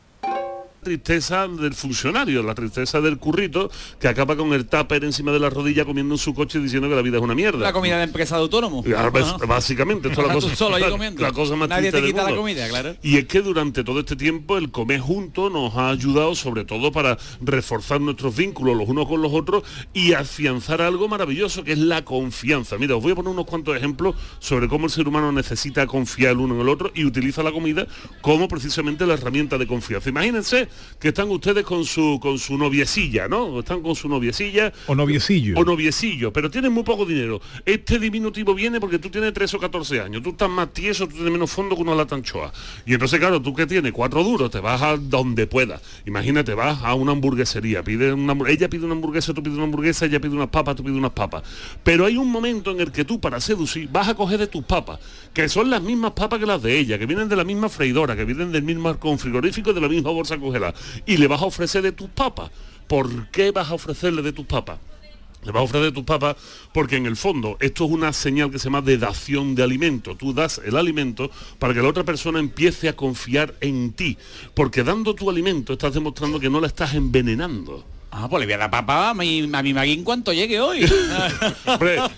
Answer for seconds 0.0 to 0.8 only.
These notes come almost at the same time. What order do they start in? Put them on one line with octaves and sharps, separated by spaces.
G5 F4 C5 C#5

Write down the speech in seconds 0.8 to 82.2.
tristeza del funcionario, la tristeza del currito que acaba con el tupper encima de la rodilla comiendo en su coche diciendo que la vida es una mierda. La comida de empresa de autónomo. Bas- Básicamente, esto es la cosa, solo ahí la- comiendo. la cosa más Nadie triste te del quita la comida, claro. Y es que durante todo este tiempo el comer juntos nos ha ayudado sobre todo para reforzar nuestros vínculos los unos con los otros y afianzar algo maravilloso que es la confianza. Mira, os voy a poner unos cuantos ejemplos sobre cómo el ser humano necesita confiar el uno en el otro y utiliza la comida como precisamente la herramienta de confianza. Imagínense que están ustedes con su con su noviecilla, ¿no? Están con su noviecilla O noviecillo. o noviecillo, pero tienes muy poco dinero. Este diminutivo viene porque tú tienes 13 o 14 años, tú estás más tieso, tú tienes menos fondo que una lata anchoa. Y entonces, claro, tú que tienes cuatro duros, te vas a donde puedas. Imagínate, vas a una hamburguesería, pide una, ella pide una hamburguesa, tú pides una hamburguesa, ella pide unas papas, tú pides unas papas. Pero hay un momento en el que tú, para seducir, vas a coger de tus papas, que son las mismas papas que las de ella, que vienen de la misma freidora, que vienen del mismo arcón frigorífico, de la misma bolsa congelada, y le vas a ofrecer de tus papas. ¿Por qué vas a ofrecerle de tus papas? Le vas a ofrecer tus papas porque en el fondo esto es una señal que se llama de dación de alimento. Tú das el alimento para que la otra persona empiece a confiar en ti. Porque dando tu alimento estás demostrando que no la estás envenenando. Ah, pues le voy a dar papá a mi, a mi Magui en cuanto llegue hoy. Hombre,